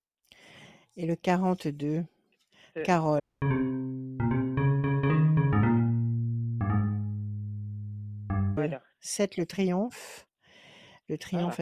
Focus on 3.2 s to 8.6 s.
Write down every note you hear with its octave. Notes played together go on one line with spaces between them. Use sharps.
C#3
C3
A#2
C3
C#3
C#3
C#3
D#3
C#3
G#2
A#2
G2
G#2
G2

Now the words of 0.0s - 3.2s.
et le 42. Carole.